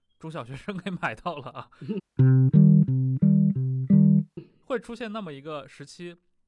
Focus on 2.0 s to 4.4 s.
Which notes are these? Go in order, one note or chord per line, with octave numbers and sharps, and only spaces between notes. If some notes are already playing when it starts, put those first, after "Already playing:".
C3
D#3 G3
C3
D#3 G3
C3
D#3 G3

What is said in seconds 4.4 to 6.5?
会出现那么一个时期。